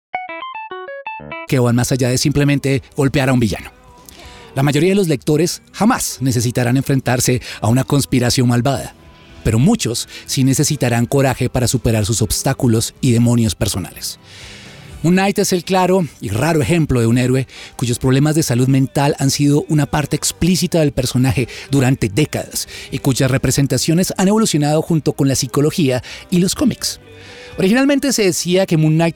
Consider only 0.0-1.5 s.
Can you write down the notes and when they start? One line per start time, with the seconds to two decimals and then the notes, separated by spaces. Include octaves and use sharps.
0.15 F#5
0.29 E4
0.42 C6
0.55 A5
0.71 F#4
0.88 C#5
1.07 A5
1.20 D2
1.32 E4